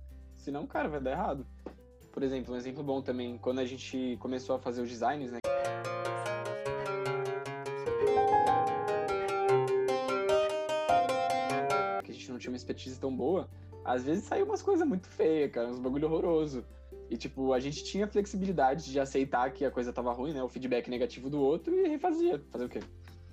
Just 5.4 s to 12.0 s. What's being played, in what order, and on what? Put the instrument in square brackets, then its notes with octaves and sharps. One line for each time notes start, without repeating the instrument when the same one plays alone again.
[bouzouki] F3 [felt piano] C#5
[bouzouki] A#2
F3
A#2
G#3
G#3
C#3
G3
C#3
C#3
C#3
C#3
[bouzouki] A#2 [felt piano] A#4
[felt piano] G#4
[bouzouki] C4
[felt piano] G5
[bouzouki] C4 [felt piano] G#5
[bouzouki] A#2 [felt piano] G5
[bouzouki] A#2
G#3
G3
G3
C3
C3
C4
G3
D#4
D#4
D#4
[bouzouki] C4 [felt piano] F5
[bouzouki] C4
C4
C#3
G3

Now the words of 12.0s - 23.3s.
que a gente não tinha uma expertise tão boa, às vezes saiu umas coisas muito feias, cara, uns bagulho horroroso. E, tipo, a gente tinha flexibilidade de aceitar que a coisa tava ruim, né? O feedback negativo do outro e refazia. Fazer o quê?